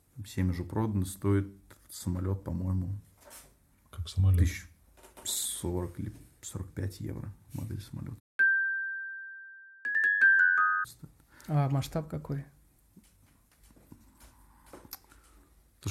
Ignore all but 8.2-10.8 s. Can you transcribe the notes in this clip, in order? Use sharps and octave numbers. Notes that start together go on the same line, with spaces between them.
G6
G#6
A6
G#6
G6
F#6
D#6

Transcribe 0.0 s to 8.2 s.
7 уже продано. Стоит самолет, по-моему, Как самолет. тысяч 40 или 45 евро. Модель самолета